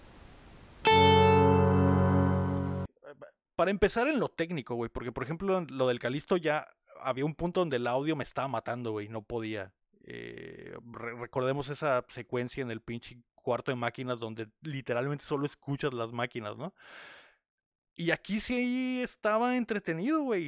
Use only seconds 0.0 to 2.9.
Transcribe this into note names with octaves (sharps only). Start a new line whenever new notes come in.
F#2 C#3 A4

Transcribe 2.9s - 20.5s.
Eh, Para empezar en lo técnico, güey, porque por ejemplo lo del Calisto ya había un punto donde el audio me estaba matando, güey, no podía. Eh, re- recordemos esa secuencia en el pinche cuarto de máquinas donde literalmente solo escuchas las máquinas, ¿no? Y aquí sí estaba entretenido, güey.